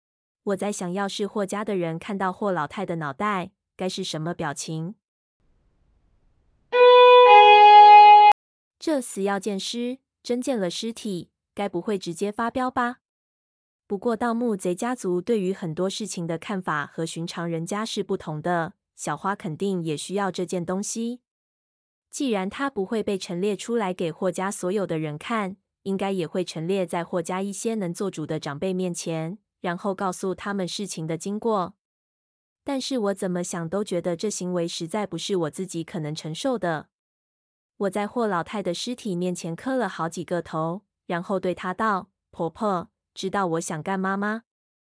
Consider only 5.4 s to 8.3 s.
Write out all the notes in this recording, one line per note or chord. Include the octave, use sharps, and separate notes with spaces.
B4
G#4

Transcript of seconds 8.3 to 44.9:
这死要见尸，真见了尸体，该不会直接发飙吧？不过盗墓贼家族对于很多事情的看法和寻常人家是不同的，小花肯定也需要这件东西。既然他不会被陈列出来给霍家所有的人看。应该也会陈列在霍家一些能做主的长辈面前，然后告诉他们事情的经过。但是我怎么想都觉得这行为实在不是我自己可能承受的。我在霍老太的尸体面前磕了好几个头，然后对她道：“婆婆，知道我想干嘛吗？